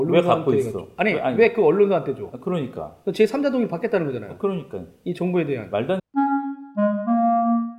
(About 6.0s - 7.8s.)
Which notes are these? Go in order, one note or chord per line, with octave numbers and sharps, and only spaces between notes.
C#4
G#3
A#3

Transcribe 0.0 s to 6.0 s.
언론사한테 있어? 아니 왜- 아니. 왜그 언론사한테 줘? 아, 그러니까 제 3자 동의 받겠다는 거잖아요. 그러니까 이 정보에 대한. 말도 안